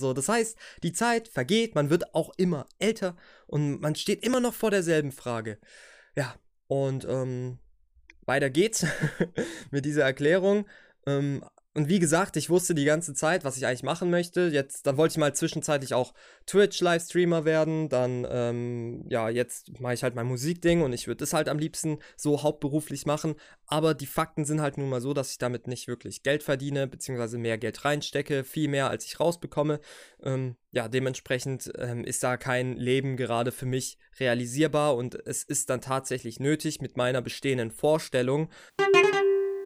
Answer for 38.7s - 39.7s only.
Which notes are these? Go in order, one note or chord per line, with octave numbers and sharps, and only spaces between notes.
G4
F4
G#4
G4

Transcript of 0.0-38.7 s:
So, das heißt, die Zeit vergeht, man wird auch immer älter und man steht immer noch vor derselben Frage. Ja, und ähm, weiter geht's mit dieser Erklärung. Ähm, und wie gesagt, ich wusste die ganze Zeit, was ich eigentlich machen möchte. Jetzt, dann wollte ich mal zwischenzeitlich auch Twitch-Livestreamer werden. Dann, ähm, ja, jetzt mache ich halt mein Musikding und ich würde das halt am liebsten so hauptberuflich machen. Aber die Fakten sind halt nun mal so, dass ich damit nicht wirklich Geld verdiene, beziehungsweise mehr Geld reinstecke, viel mehr als ich rausbekomme. Ähm, ja, dementsprechend ähm, ist da kein Leben gerade für mich realisierbar und es ist dann tatsächlich nötig, mit meiner bestehenden Vorstellung,